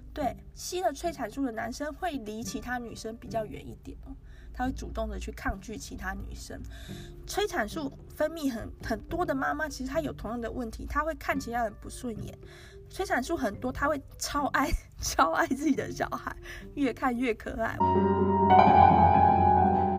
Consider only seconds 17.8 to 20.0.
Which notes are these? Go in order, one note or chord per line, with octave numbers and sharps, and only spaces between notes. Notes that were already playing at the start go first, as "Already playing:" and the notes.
Already playing: F#2 A#5
G3
G3
F#2
F#5
G5
F2 G#5
F#5
G5
F2
G5
F2 G#5
F#3
F#5
G2 G5